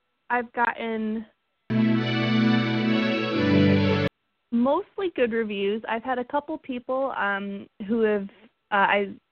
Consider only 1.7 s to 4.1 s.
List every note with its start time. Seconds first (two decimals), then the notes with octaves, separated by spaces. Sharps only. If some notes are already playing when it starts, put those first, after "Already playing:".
Already playing: B2 A3 E4
1.95 D5 F#5
2.41 B2 A3 E4
2.85 C#5 E5
3.30 G2 D3 G3 D4 B4 D5
3.74 A4 C#5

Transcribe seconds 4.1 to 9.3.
mostly good reviews. I've had a couple people um, who have uh, I